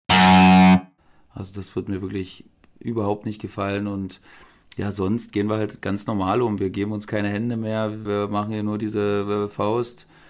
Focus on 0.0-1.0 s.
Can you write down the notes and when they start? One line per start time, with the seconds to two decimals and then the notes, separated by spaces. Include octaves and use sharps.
0.10 F#2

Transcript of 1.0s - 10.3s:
also das wird mir wirklich überhaupt nicht gefallen und ja, sonst gehen wir halt ganz normal um. Wir geben uns keine Hände mehr, wir machen hier nur diese äh, Faust